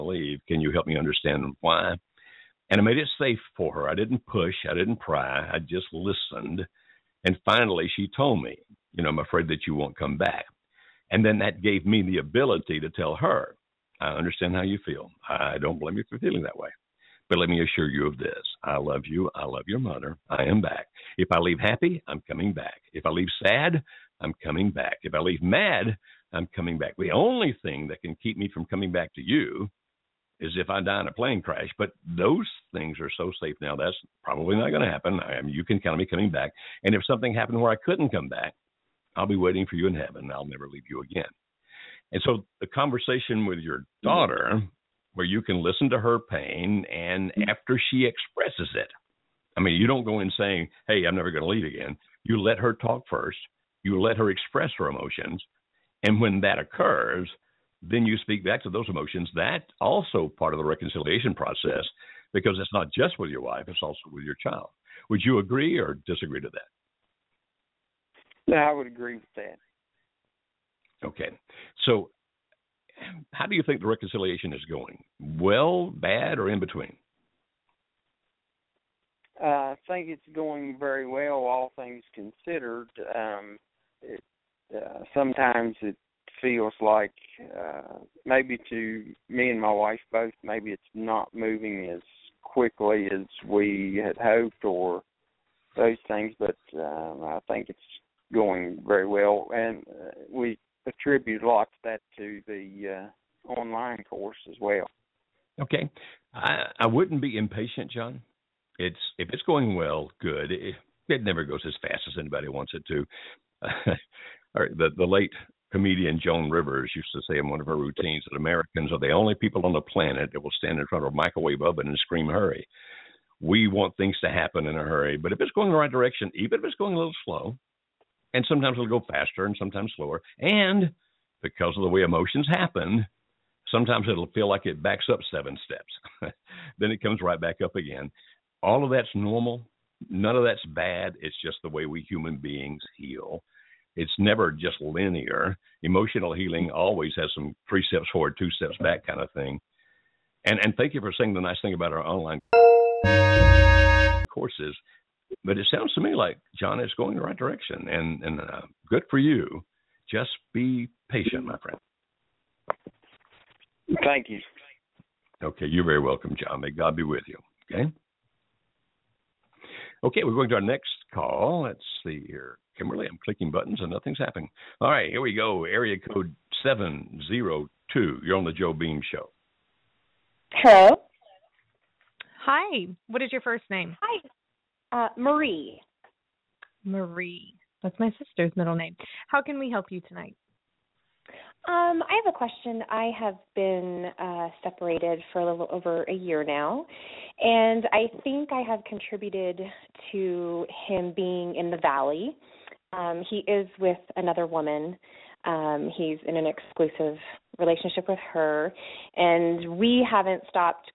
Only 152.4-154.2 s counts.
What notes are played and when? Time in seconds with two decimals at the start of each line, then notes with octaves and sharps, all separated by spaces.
152.53 A#4 F5 E7
153.04 G2 D#4 C#5
153.36 A#1 F2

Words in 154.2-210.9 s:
courses. But it sounds to me like John is going the right direction, and and uh, good for you. Just be patient, my friend. Thank you. Okay, you're very welcome, John. May God be with you. Okay. Okay, we're going to our next call. Let's see here. Kimberly, I'm clicking buttons and nothing's happening. All right, here we go. Area code 702. You're on the Joe Beam Show. Hello. Hi. What is your first name? Hi. Uh, Marie. Marie. That's my sister's middle name. How can we help you tonight? Um, I have a question. I have been uh, separated for a little over a year now, and I think I have contributed to him being in the valley. Um, he is with another woman. Um, he's in an exclusive relationship with her, and we haven't stopped